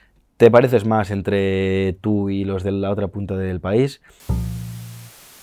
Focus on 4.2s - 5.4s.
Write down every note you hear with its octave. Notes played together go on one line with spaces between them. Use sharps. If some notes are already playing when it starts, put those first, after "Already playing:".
C2 A#2 F3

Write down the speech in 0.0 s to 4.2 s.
Te pareces más entre tú y los de la otra punta del país.